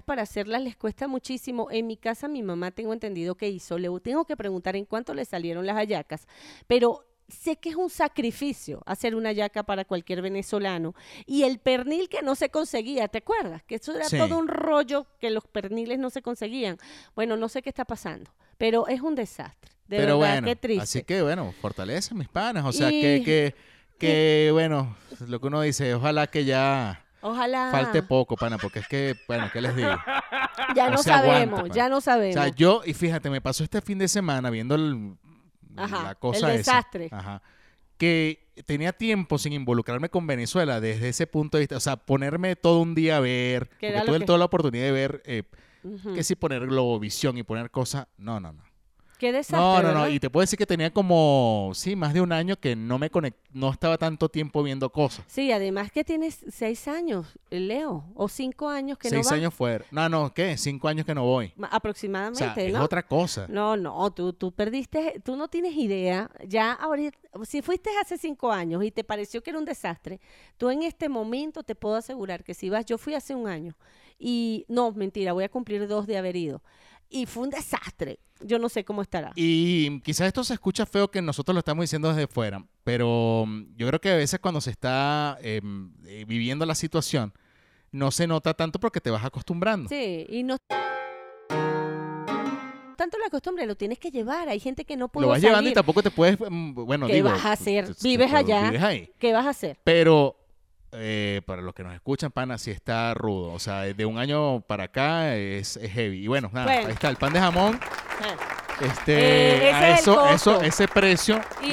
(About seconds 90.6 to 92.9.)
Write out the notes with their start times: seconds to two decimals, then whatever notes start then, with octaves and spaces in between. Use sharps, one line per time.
90.70 F#4 A4 C5 G5 G#5
91.50 D#3 F#3 A#4
92.28 G#3 A#3 C#4
92.46 C4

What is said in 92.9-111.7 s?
tanto la costumbre, lo tienes que llevar. Hay gente que no puede lo vas llevando y tampoco te puedes, mm, bueno, ¿Qué digo, vas a hacer? te- Vives allá. Vives ahí. ¿Qué vas a hacer? Pero eh, para los que nos escuchan, pana, sí está rudo. O sea, de un año para acá es, es heavy. Y bueno, nada, Bueno. ahí está el pan de jamón. Ah. Este, Eh, a es eso, eso, costo. ese precio. Y